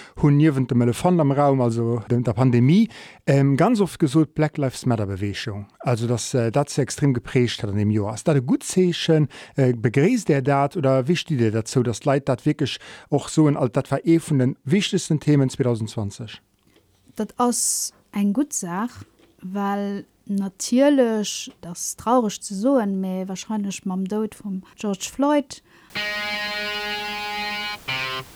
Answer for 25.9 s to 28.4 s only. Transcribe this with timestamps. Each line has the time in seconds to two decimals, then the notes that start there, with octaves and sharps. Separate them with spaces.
25.96 G#3
27.89 C3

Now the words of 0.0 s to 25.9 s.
hun niwen dem Elefant am Raum also dem der Pandemie ähm, ganz oft gesucht Black Lives Matter Bewegung. Also dass äh, dat ze extrem geprecht hat an dem Joar dat gut sechen äh, begräst der dat oder wichtig dir dazu das Leid dat wirklich auch so in alt dat war eh von den wichtigsten Themen 2020 Dat aus ein gut Sach weil natierlech das traurig zu soen méi wahrscheinlich mam Dod vom George Floyd